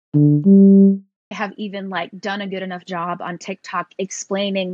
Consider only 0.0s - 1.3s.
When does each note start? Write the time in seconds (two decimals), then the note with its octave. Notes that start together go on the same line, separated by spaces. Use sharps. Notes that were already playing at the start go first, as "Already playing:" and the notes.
0.14 D3
0.46 G3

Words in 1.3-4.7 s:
have even like done a good enough job on TikTok explaining